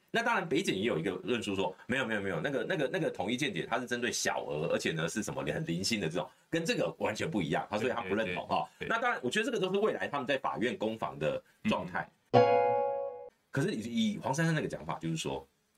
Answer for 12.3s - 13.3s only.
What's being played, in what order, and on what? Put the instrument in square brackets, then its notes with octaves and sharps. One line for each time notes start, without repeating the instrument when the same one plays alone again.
[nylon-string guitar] B4 C#5 F5 G5 G#5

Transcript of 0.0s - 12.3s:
那当然北检也有一个论述说，没有没有没有，那个那个那个统一见解，它是针对小额，而且呢是什么很零星的这种，跟这个完全不一样。他所以他不认同哈。那当然，我觉得这个都是未来他们在法院攻防的状态。